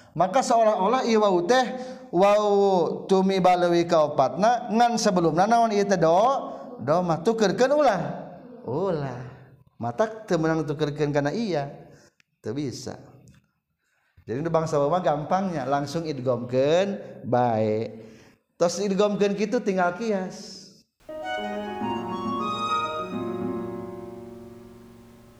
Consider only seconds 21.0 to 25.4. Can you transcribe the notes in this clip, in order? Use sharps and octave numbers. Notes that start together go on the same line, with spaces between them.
D#4
D#4 F#5
G#3 D#5
G#3
F#4 G#5
A#2 A#5
F#3
A#2 C#6
A#2
G#3 D#6
A#4
A#4
D#4
F#3
A#2
F#3
A#2